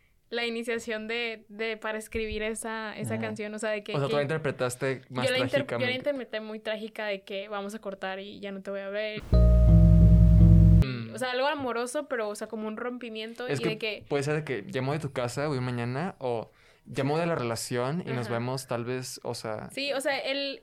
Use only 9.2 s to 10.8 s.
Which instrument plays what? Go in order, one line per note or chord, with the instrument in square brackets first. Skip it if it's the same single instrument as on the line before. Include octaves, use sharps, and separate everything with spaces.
[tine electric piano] A#1 D#5
G#2 E3
A#1
G#2 E3